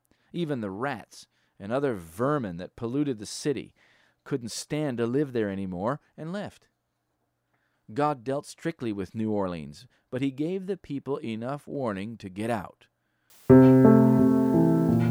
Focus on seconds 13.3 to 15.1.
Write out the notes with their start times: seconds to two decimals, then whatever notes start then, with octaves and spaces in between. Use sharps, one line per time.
13.50 C3
13.85 A3
14.19 C3
14.54 E3
14.88 A#2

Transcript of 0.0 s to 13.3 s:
Even the rats and other vermin that polluted the city couldn't stand to live there any more and left. God dealt strictly with New Orleans, but he gave the people enough warning to get out.